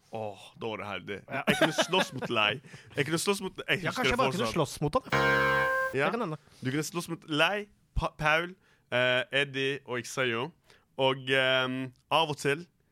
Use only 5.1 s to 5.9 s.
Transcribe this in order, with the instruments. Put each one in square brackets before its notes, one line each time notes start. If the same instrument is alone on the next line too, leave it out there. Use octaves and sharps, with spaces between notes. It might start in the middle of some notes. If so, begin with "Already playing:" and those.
[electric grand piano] C#2 A#4 G6 [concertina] C5